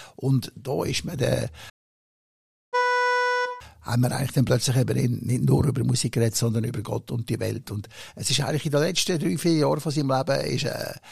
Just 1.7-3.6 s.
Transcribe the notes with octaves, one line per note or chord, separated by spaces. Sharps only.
B4